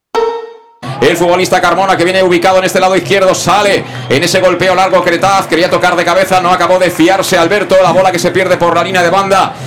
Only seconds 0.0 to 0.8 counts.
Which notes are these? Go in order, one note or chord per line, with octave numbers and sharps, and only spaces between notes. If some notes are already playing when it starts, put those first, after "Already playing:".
A4 A#4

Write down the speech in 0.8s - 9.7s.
el futbolista Carmona que viene ubicado en este lado izquierdo. Sale en ese golpeo largo. Cretaz quería tocar de cabeza. No acabó de fiarse Alberto. La bola que se pierde por la línea de banda.